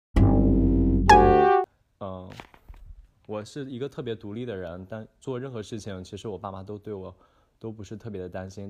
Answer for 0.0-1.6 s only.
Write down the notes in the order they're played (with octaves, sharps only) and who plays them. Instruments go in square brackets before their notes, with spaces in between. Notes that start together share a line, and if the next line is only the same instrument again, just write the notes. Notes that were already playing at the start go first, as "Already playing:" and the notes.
[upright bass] G1 F#2 [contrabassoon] C2
[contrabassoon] D2 [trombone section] F#4 G4 [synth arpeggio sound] G#5